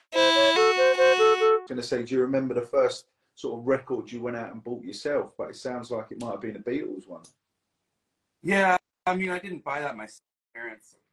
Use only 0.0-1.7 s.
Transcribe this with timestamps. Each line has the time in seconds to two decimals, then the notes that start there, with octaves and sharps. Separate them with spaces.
0.14 E4 C5
0.35 C#5
0.56 F#4 A4
0.78 C5
0.98 F#4 C5
1.19 A4
1.40 A4